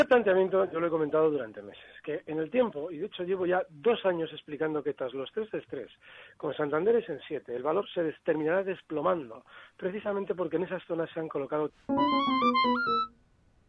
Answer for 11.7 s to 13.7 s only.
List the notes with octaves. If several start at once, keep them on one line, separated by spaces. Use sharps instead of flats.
C#4
D4 B5
C6
C#4
C#6
C4
C6
B3 D6
C6
B3 B5
F6
A#3 E6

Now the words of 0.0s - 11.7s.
planteamiento yo lo he comentado durante meses, que en el tiempo, y de hecho llevo ya dos años explicando que tras los tres de estrés, con Santander es en 7, el valor se terminará desplomando, precisamente porque en esas zonas se han colocado